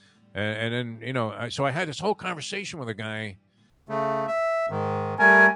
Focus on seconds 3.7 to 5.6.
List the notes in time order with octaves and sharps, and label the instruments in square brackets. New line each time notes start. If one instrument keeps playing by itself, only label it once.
[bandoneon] C#3 A3
E5
G#2 D#3
[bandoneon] G3 A3 A#4 [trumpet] G#5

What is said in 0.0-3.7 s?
and, and then you know I- so i had this whole conversation with a guy